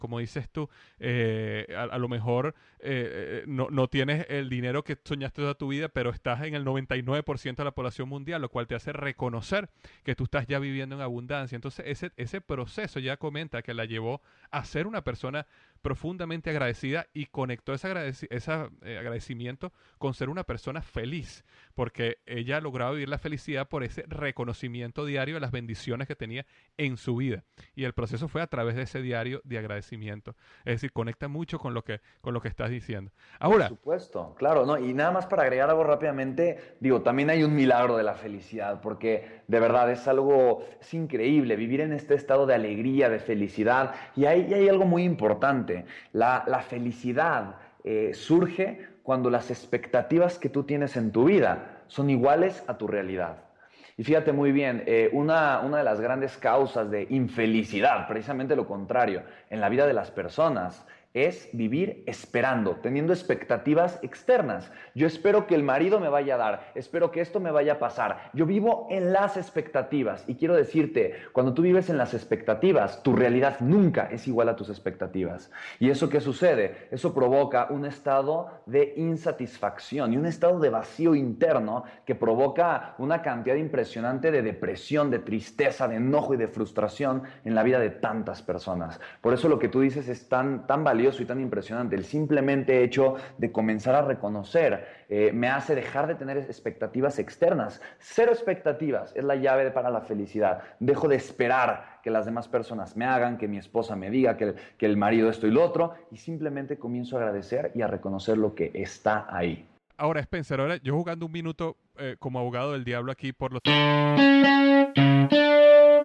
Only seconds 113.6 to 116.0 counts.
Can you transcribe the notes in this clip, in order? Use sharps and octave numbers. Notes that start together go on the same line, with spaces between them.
D3
C#4
C#4
C#3
D4